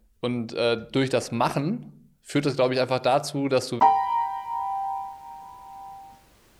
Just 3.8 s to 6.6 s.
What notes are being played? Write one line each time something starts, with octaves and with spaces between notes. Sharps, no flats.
G5 A#5 B5